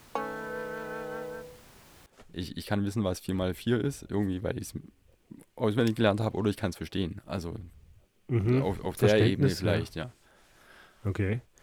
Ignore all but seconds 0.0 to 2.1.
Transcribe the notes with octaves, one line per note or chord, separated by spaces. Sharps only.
D#3 A3 C#4 B4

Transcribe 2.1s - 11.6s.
ich, ich kann wissen, was 4 mal 4 ist, irgendwie, weil ich es auswendig gelernt habe, oder ich kann es verstehen. Also Mhm. auf, auf der Ebene Verständnis, ja. vielleicht, ja. Okay.